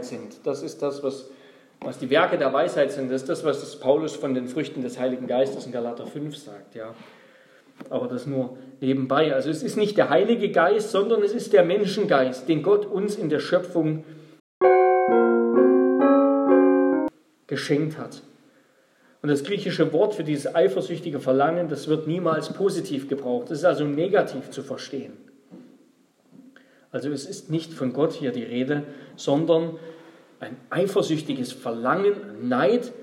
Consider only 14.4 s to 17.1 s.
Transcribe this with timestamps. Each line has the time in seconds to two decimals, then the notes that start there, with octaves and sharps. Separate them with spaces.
14.61 F#4 C5 F#5
15.08 A#3 F4 A#4
15.54 C4 F#4 C5
16.00 C#4 A4 C#5
16.47 C#4 F#4 C5
16.93 D#4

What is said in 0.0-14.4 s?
sind, das ist das, was, was die Werke der Weisheit sind. Das ist das, was Paulus von den Früchten des Heiligen Geistes in Galater 5 sagt. Ja. Aber das nur nebenbei. Also es ist nicht der Heilige Geist, sondern es ist der Menschengeist, den Gott uns in der Schöpfung